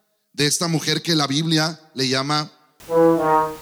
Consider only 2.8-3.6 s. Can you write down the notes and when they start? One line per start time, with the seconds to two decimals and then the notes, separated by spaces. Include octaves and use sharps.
2.88 E3
3.17 D#3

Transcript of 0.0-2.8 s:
de esta mujer que la Biblia le llama